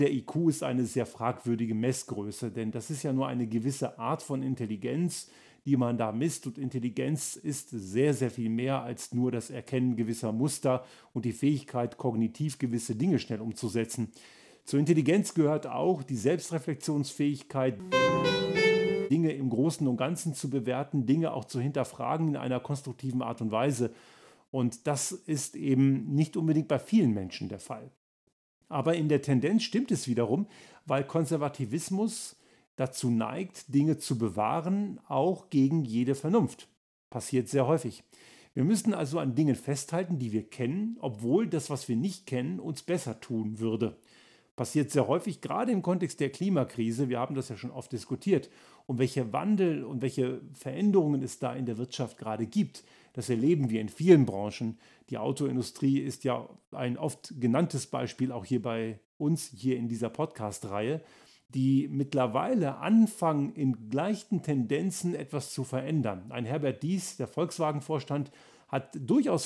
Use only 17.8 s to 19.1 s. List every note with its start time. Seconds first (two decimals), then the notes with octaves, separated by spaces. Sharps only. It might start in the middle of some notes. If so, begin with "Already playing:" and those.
Already playing: F#3
17.92 C3 C5
18.01 D3
18.08 E3
18.15 F#3
18.23 G3 B4
18.45 E3
18.55 F#3 A4
18.87 G3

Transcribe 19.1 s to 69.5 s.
Dinge im Großen und Ganzen zu bewerten, Dinge auch zu hinterfragen in einer konstruktiven Art und Weise. Und das ist eben nicht unbedingt bei vielen Menschen der Fall. Aber in der Tendenz stimmt es wiederum, weil Konservativismus dazu neigt, Dinge zu bewahren, auch gegen jede Vernunft. Passiert sehr häufig. Wir müssen also an Dingen festhalten, die wir kennen, obwohl das, was wir nicht kennen, uns besser tun würde. Passiert sehr häufig, gerade im Kontext der Klimakrise. Wir haben das ja schon oft diskutiert. Und welche Wandel und welche Veränderungen es da in der Wirtschaft gerade gibt. Das erleben wir in vielen Branchen. Die Autoindustrie ist ja ein oft genanntes Beispiel, auch hier bei uns, hier in dieser Podcast-Reihe, die mittlerweile anfangen, in gleichen Tendenzen etwas zu verändern. Ein Herbert Dies, der Volkswagen-Vorstand, hat durchaus